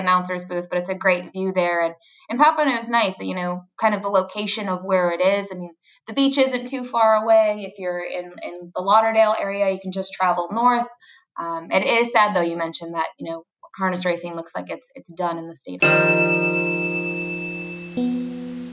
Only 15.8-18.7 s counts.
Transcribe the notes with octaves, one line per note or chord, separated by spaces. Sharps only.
D#3 F3 G3 E7
B3